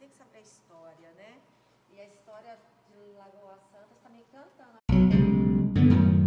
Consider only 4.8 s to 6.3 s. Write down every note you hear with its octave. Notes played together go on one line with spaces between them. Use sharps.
B1 F#3
B1 C#3 G3 G#3
G2 D3 A3 B3
F#2 A2 D#3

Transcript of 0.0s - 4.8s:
tem que saber a história, né? E a história de Lagoa Santa está me encantando.